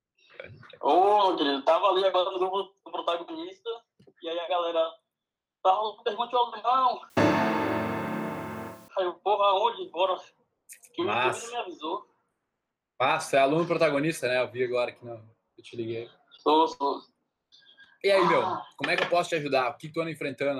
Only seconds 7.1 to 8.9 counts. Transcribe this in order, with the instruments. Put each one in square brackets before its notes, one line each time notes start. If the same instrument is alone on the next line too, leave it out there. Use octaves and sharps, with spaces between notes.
[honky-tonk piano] F2 A2 D#3 F#3 A3 D4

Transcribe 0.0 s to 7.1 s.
Ô, querido, tava ali agora no grupo do protagonista, e aí a galera Tava perguntando ao Leão,